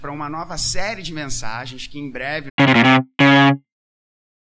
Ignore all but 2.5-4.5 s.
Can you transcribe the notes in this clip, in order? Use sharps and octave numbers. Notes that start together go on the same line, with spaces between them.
C#3
C3
A#2
C3
C#3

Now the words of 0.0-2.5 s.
para uma nova série de mensagens que em breve